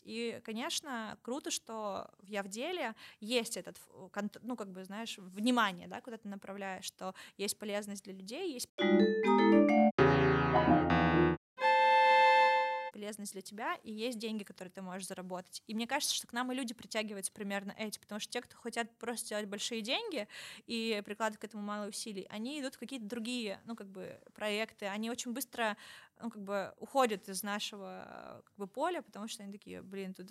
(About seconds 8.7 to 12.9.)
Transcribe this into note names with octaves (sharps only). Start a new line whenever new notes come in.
G3 G#3 D#4 F4 F#4 D5
A4
G#3 B3 G4 G#5 A#5 D#6
G#3 E4 A4 C#5
D4 D5
A3 D5 F5 F#5
E2 C#3 G4 A#6
D#5 F#5 B5
F2 D#4 F5
E2
D#3 F3
C5 A5